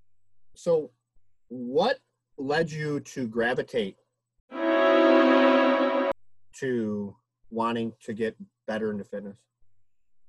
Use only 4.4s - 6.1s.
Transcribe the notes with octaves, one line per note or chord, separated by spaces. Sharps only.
C4 C#4 D#4 E4 F#4 C#5